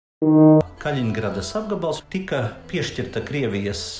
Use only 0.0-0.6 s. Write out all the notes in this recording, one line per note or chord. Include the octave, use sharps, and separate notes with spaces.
D#3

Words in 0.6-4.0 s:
Kaļiņgradas apgabals, tika piešķirta Krievijas